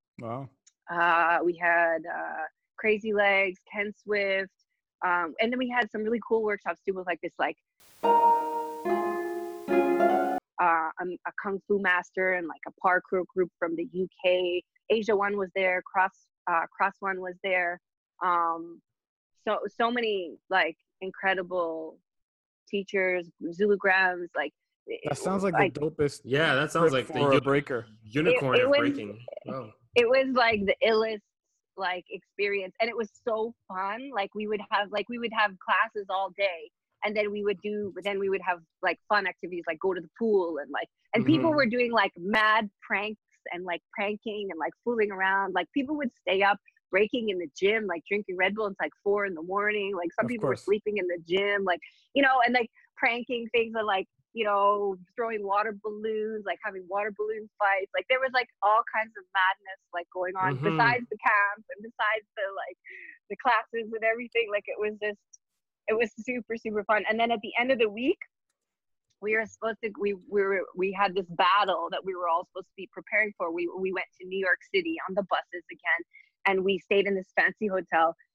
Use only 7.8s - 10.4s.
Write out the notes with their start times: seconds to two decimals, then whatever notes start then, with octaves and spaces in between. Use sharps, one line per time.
8.03 D#4 A#4 A#5
8.85 F4 G#4
9.68 C#4 F4 G#4
10.00 F5
10.09 F#5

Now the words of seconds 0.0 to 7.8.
Wow. uh we had uh crazy legs ken swift um and then we had some really cool workshops too with like this like